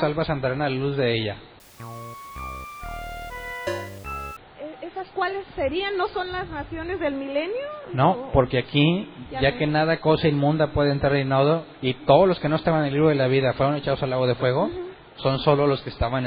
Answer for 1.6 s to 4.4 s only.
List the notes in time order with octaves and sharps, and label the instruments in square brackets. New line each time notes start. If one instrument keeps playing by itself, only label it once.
[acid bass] A#2 [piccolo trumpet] C#6
[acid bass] C2 [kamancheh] D6
[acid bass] D#1 [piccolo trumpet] F5
[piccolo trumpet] B4 [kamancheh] F5 B5
[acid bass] G2 [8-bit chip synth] F4 C#5 D5
[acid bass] C#2 [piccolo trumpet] G#4 [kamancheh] E6